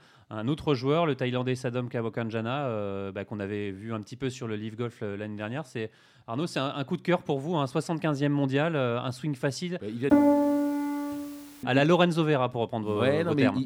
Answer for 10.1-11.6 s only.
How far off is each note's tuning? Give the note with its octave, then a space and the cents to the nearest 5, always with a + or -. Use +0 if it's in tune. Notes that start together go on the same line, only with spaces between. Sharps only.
D4 -30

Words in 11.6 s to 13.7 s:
à la Lorenzo Vera pour reprendre vos, ouais, termes.